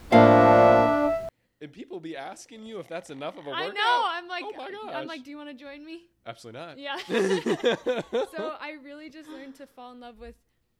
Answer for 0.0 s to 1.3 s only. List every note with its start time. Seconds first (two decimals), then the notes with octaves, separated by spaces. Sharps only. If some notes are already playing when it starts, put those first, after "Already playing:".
0.12 A2 F3 A#3 D4 E5 F5